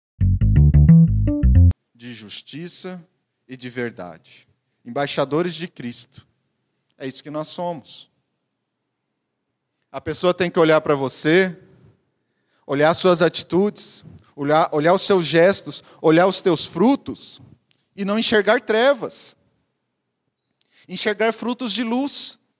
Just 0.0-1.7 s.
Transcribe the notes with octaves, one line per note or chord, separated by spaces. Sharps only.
F#1
G#1
D2
D2
E3
G#1
D4
B1
F2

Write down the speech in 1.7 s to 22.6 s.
de justiça e de verdade. Embaixadores de Cristo. É isso que nós somos. A pessoa tem que olhar para você, olhar suas atitudes, olhar, olhar os seus gestos, olhar os teus frutos e não enxergar trevas. Enxergar frutos de luz,